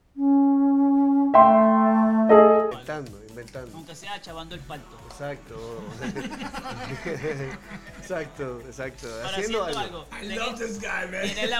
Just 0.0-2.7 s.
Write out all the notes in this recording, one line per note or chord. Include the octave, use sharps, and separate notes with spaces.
C#4
A3 E5 G5 C6
G#4 A4 D#5